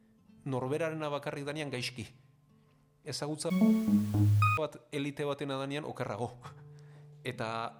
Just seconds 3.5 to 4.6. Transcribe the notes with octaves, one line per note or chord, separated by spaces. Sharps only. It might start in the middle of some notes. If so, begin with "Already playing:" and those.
Already playing: F#3 C#6
A3
G#2
G#2
D#6